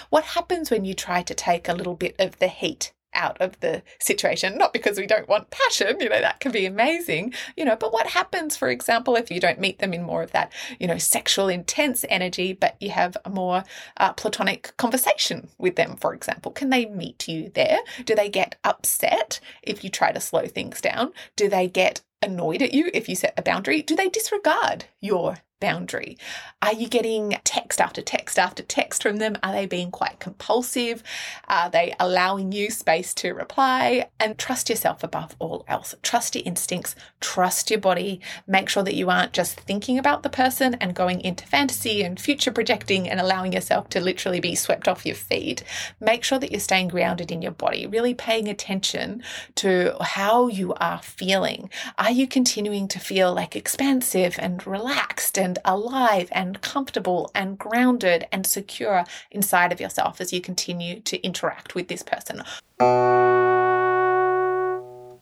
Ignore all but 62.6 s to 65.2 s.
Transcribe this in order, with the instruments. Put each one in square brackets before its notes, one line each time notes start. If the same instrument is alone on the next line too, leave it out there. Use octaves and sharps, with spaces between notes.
[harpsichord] B2 [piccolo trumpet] F#4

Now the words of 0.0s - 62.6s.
What happens when you try to take a little bit of the heat out of the situation, not because we don't want passion, you know, that can be amazing, you know, but what happens, for example, if you don't meet them in more of that, you know, sexual intense energy, but you have a more uh, platonic conversation with them, for example? Can they meet you there? Do they get upset if you try to slow things down? Do they get annoyed at you if you set a boundary? Do they disregard your boundary? Are you getting text after text after text from them? Are they being quite compulsive? Are they allowing you space to reply? And trust yourself above all else. Trust your instincts, trust your body. Make sure that you aren't just thinking about the person and going into fantasy and future projecting and allowing yourself to literally be swept off your feet. Make sure that you're staying grounded in your body, really paying attention to how you are feeling. Are you continuing to feel like expansive and relaxed and alive and comfortable and grounded and secure inside of yourself as you continue to interact with this person